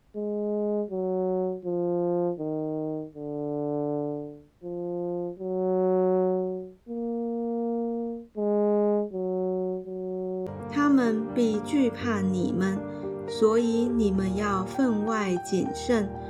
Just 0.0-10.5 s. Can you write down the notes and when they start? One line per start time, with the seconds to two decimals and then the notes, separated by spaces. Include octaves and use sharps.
0.16 G#3
0.91 F#3
1.65 F3
2.39 D#3
3.15 D3
4.64 F3
5.39 F#3
6.89 A#3
8.37 G#3
9.13 F#3
9.87 F#3